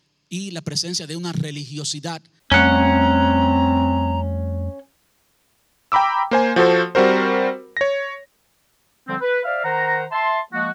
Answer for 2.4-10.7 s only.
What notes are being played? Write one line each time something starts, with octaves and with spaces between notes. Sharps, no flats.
F2 G3 A3 C4 C#4 F#5 A#5
G5 A#5 B5 D6 E6
A#3 C5 G#5
F3 F#4 A4 C5
G3 C4 F#4 A#4 C5
C#5 A#6
D3 F3 G3 C4
B4
C5 D5 E5 F5
D#3 C5 F#5 A#5
E5 A5 C6
F3 G#3 A#3 F#4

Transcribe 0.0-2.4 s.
Y la presencia de una religiosidad